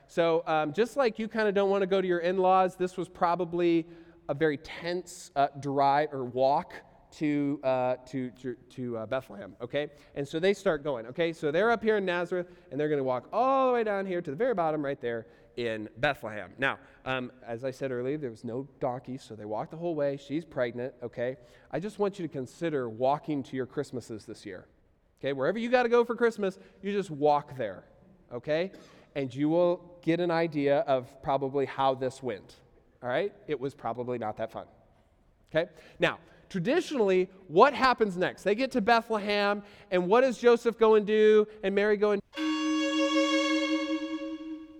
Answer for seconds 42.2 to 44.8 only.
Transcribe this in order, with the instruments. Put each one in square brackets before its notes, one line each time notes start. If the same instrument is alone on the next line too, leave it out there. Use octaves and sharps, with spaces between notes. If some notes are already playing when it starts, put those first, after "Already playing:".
[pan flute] D#4 [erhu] C#5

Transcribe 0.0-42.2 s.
So um, just like you kind of don't want to go to your in-laws, this was probably a very tense uh, drive or walk to, uh, to, to, to uh, Bethlehem, okay? And so they start going, okay? So they're up here in Nazareth, and they're going to walk all the way down here to the very bottom right there, in Bethlehem. Now, um, as I said earlier, there was no donkey, so they walked the whole way. She's pregnant, okay? I just want you to consider walking to your Christmases this year. Okay, wherever you got to go for Christmas, you just walk there, okay? And you will get an idea of probably how this went, all right? It was probably not that fun, okay? Now, traditionally, what happens next? They get to Bethlehem, and what does Joseph go and do, and Mary go and